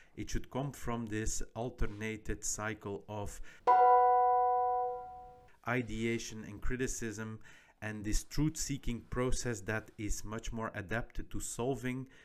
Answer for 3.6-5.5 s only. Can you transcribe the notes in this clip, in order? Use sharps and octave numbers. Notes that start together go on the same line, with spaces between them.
B4 F#5 B5